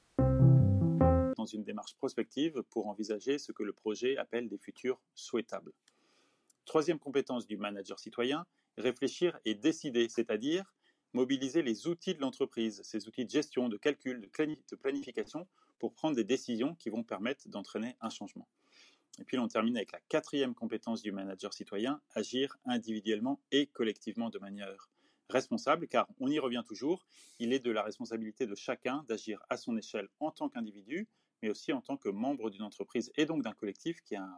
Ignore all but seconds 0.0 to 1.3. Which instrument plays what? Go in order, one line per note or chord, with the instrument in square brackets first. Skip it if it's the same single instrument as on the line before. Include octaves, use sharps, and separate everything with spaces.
[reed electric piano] C2 C4
C3 E3
G2
E3
E2 C4